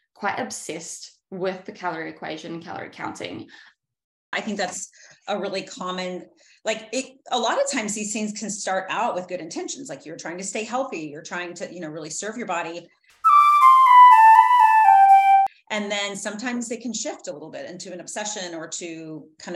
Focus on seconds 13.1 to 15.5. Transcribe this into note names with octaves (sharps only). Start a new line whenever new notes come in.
E6
D6
C6
B5
A5
B5
A5
G5
G5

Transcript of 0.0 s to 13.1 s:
quite obsessed with the calorie equation calorie counting. I think that's a really common, like it, a lot of times these things can start out with good intentions. Like you're trying to stay healthy, you're trying to, you know, really serve your body.